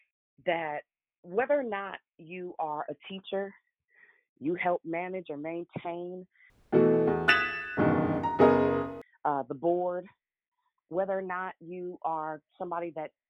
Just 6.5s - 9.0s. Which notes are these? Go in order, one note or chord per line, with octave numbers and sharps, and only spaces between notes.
B2 E3 A3 F#4
E2
D#6 F#6 G#6 A6 B6 E7
F#1 E2 G2 B2 D#3
A#5
F#1 B3 G#4 A#4 D#5 D#6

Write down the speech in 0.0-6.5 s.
that whether or not you are a teacher, you help manage or maintain